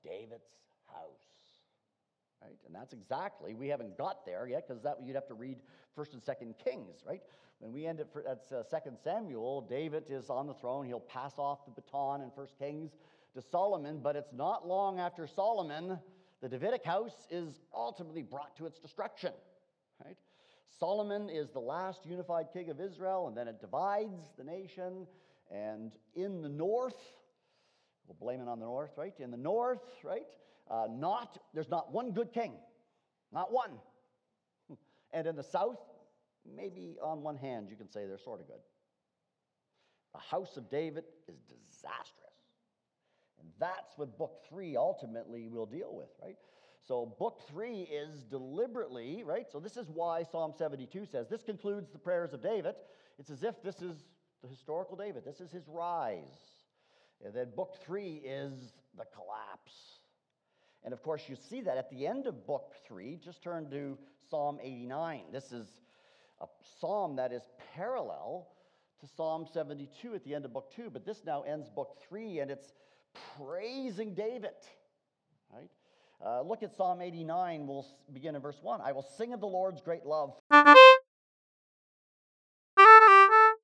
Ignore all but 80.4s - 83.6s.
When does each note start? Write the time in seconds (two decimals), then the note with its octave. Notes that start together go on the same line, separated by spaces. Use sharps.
80.52 D4
80.66 D4
80.75 C5
82.78 G4
82.85 A4
83.00 A4
83.08 G4
83.31 A4